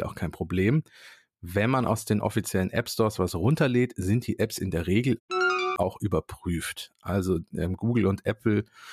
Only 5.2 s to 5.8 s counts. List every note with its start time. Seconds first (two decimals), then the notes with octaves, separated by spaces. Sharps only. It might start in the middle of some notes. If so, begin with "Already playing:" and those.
5.31 F#4 E6
5.41 F6
5.50 D#6
5.59 D6